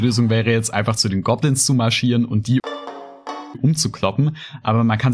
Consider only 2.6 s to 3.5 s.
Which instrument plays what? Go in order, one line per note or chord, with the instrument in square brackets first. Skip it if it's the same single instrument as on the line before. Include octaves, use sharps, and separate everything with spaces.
[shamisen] C#4 A#4 D5
C#3 F#3
D4 F#4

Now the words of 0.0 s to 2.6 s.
Lösung wäre jetzt einfach zu den Goblins zu marschieren und die